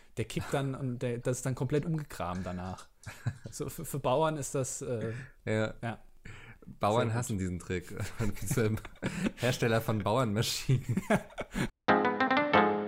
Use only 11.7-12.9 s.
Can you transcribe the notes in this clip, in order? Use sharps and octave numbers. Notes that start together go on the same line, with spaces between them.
G#2 F3 G#3 C4
B3
C4
C4
D4
G#2 F3 G#3 A4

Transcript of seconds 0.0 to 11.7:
Der kickt dann und der, das ist dann komplett umgegraben danach. So für, für Bauern ist das, äh, ja. ja. Bauern hassen diesen Trick. Hersteller von Bauernmaschinen.